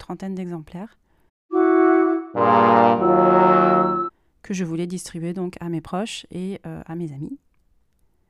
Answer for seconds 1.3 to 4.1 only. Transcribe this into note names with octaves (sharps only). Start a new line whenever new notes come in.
E4 F#4 D6
G2 A#2 G#4 C6
D#2 F#3 F4 E6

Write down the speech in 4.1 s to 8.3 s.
que je voulais distribuer donc à mes proches et euh, à mes amis.